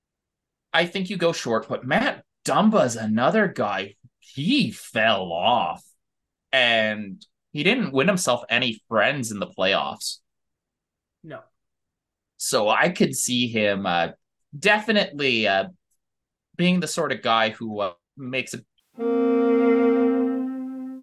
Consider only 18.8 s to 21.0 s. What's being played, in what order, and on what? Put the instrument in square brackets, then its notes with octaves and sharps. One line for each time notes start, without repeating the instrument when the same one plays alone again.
[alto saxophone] A#3 [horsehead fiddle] C4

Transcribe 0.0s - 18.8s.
I think you go short. But Matt Dumba's another guy. He fell off. And he didn't win himself any friends in the playoffs. No. So I could see him uh, definitely uh, being the sort of guy who uh, makes a